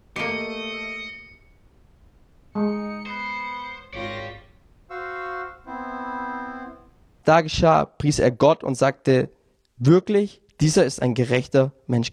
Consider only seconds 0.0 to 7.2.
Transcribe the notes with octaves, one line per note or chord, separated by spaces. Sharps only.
A3 A#3 G4 D#5 C#7
G#3 D#4 C#7
B3 C5
G#1 F4 G4 C#5 D5 A#6
F#4 C5 F5 C#6 E6
B3 C4 E4 C5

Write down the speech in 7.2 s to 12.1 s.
da geschah, pries er Gott und sagte, wirklich, dieser ist ein gerechter Mensch